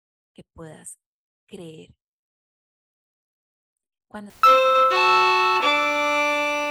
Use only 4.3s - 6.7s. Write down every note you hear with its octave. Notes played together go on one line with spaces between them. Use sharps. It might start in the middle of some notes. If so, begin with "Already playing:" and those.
C5 E6
F#4 A5
D4 D6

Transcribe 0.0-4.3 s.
que puedas creer. Cuando